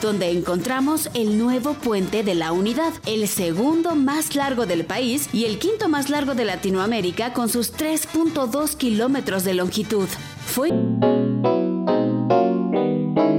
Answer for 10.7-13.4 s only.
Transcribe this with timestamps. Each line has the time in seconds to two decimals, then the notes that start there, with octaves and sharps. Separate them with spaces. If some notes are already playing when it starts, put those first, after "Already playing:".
Already playing: A#2 F#3 A3 C4
11.02 B2 G#3 C#4
11.44 F#3 B3 E4
11.87 B2 G#3 C4 D#4
12.30 F#3 A#3 C#4 F4
12.73 D#3 G3 B3
13.16 D#3 G#3 C#4 E4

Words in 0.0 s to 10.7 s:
donde encontramos el nuevo puente de la unidad, el segundo más largo del país y el quinto más largo de Latinoamérica con sus 3.2 kilómetros de longitud. Fue